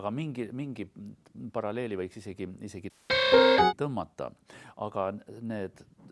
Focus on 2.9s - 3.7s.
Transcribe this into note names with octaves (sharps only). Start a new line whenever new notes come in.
C5 C#5 C#7
C4 A#4
F#3 G#4 F#5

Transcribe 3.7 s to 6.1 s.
tõmmata. aga need